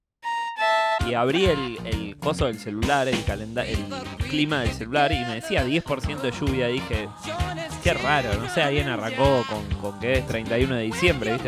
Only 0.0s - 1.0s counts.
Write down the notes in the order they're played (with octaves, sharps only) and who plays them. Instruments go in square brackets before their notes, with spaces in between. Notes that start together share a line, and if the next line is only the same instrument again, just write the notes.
[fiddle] A#5
E5 A5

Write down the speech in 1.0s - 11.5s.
Y abrí el, el coso del celular, el, el clima del celular y me decía 10% de lluvia. Y dije, qué raro, no sé, alguien arrancó con, con que es 31 de diciembre, ¿viste?